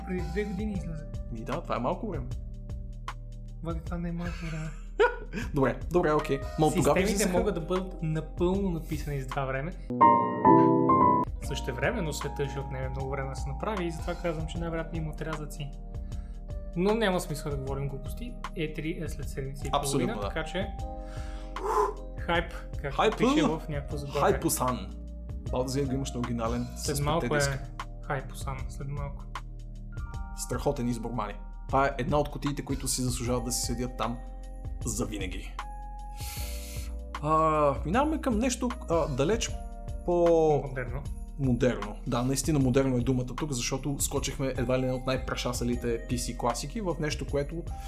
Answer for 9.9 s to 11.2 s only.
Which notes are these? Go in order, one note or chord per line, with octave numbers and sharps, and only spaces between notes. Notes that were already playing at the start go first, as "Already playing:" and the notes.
Already playing: B2
A#5 C6
C3 E3 A5 B5
C6
B5